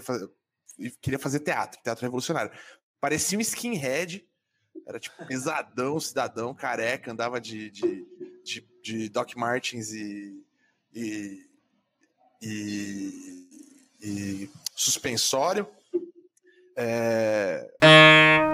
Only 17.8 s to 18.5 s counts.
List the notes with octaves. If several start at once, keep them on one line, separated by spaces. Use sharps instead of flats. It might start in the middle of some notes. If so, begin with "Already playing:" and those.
D#3